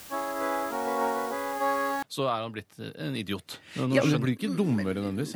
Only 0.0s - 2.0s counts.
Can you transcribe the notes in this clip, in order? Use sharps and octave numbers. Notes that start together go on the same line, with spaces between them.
C#4 E4 G#4 C#5
B4
A#3 C#4 F#4 A#4
B4
A#4
B4
C#4 G#4 B4
C#4 C#5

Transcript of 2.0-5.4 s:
så er han blitt en idiot. Nå Ja, du blir ikke dummere nødvendigvis.